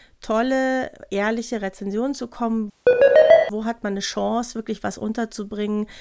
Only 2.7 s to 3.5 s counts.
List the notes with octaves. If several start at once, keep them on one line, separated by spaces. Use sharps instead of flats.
B4
C#5
D#5
E5